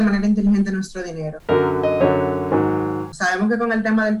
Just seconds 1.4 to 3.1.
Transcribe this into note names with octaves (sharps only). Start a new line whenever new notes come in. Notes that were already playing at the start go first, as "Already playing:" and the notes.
F#2 D3 F#3 A#4
D#5
F#2 D3 F#3 C#5
G#2 D#3 F#3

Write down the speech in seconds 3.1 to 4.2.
Sabemos que con el tema del